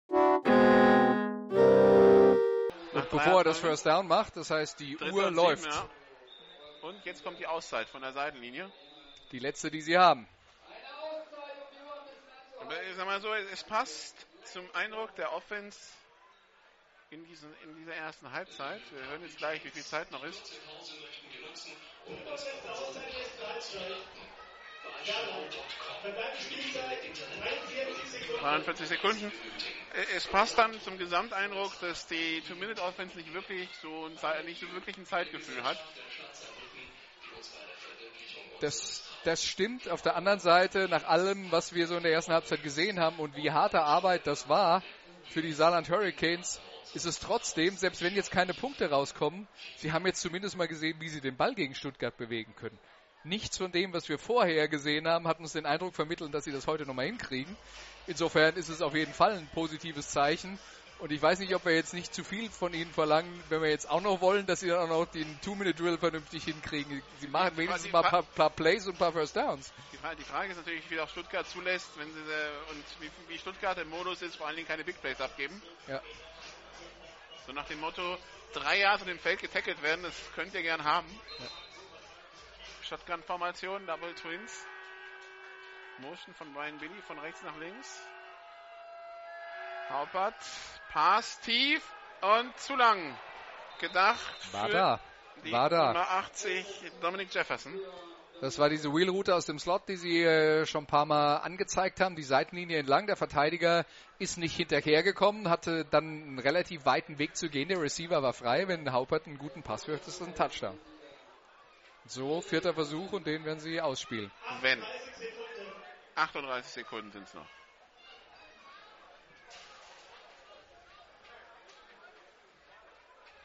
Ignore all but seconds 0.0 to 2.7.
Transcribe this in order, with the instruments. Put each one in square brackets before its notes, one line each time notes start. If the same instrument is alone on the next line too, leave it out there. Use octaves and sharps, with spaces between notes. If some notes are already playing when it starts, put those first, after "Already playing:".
[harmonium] D4 E4 F#4
[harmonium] B2 C4 [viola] G#3 B3
[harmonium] G2 C3 G3 [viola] G4 A#4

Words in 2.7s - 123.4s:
Und bevor er das 3,9. First Down macht, das heißt die Dritter Uhr läuft. Sieben, ja. Und jetzt kommt die Auszeit von der Seitenlinie. Die letzte, die sie haben. Aber ich sag mal so, es passt zum Eindruck der Offense in, diesen, in dieser ersten Halbzeit. Wir hören jetzt gleich, wie viel Zeit noch ist. Verbleibende Spielzeit 43 Sekunden. 43 Sekunden. Es passt dann zum Gesamteindruck, dass die Two-Minute-Offense nicht wirklich so ein, nicht so wirklich ein Zeitgefühl hat. Das, das stimmt. Auf der anderen Seite, nach allem, was wir so in der ersten Halbzeit gesehen haben und wie harte Arbeit das war für die Saarland Hurricanes, ist es trotzdem, selbst wenn jetzt keine Punkte rauskommen, sie haben jetzt zumindest mal gesehen, wie sie den Ball gegen Stuttgart bewegen können. Nichts von dem, was wir vorher gesehen haben, hat uns den Eindruck vermittelt, dass sie das heute nochmal hinkriegen. Insofern ist es auf jeden Fall ein positives Zeichen. Und ich weiß nicht, ob wir jetzt nicht zu viel von ihnen verlangen, wenn wir jetzt auch noch wollen, dass sie dann auch noch den Two-Minute-Drill vernünftig hinkriegen. Sie machen wenigstens mal ein paar, paar Plays und ein paar First Downs. Die Frage, die Frage ist natürlich, wie auch Stuttgart zulässt, wenn sie äh, und wie, wie Stuttgart im Modus ist, vor allen Dingen keine Big Plays abgeben. Ja. So nach dem Motto, drei Jahre von dem Feld getackelt werden, das könnt ihr gern haben. Shotgun-Formation, Double Twins. Motion von Brian Billy von rechts nach links. Haupert, Pass tief und zu lang. Gedacht War da. die War da. Nummer 80 Dominic Jefferson. Das war diese Wheelroute aus dem Slot, die sie äh, schon ein paar Mal angezeigt haben. Die Seitenlinie entlang. Der Verteidiger ist nicht hinterhergekommen, hatte dann einen relativ weiten Weg zu gehen. Der Receiver war frei. Wenn Haupert einen guten Pass wirft, ist das ein Touchdown. So, vierter Versuch und den werden sie ausspielen. Wenn. 38 Sekunden sind es noch.